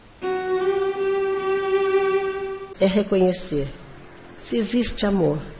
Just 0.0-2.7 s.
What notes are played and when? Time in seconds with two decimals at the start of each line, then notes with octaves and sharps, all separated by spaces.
0.22 F#4
0.60 G4
0.98 G4
1.37 G4